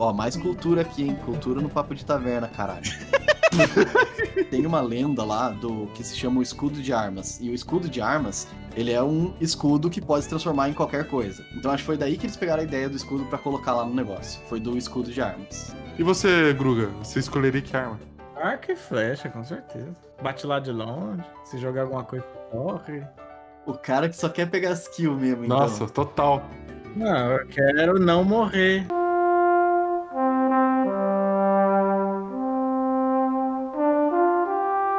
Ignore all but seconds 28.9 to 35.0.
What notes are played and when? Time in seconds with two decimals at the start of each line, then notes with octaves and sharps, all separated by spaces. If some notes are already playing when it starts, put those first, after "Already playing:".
Already playing: F4
30.14 C4
30.49 C4
30.85 G3
32.31 C4
33.75 D4
34.11 F4
34.47 G4